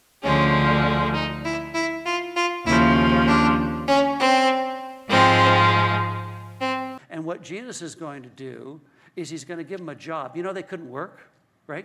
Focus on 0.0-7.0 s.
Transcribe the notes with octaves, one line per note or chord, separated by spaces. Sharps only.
D2 D3 F3 G#3 C#4
D#4
E4
E4
F4
F4
D#2 C#3 F3 E4
D4
C#4
C4
G#2 F3 G#3 C4
C4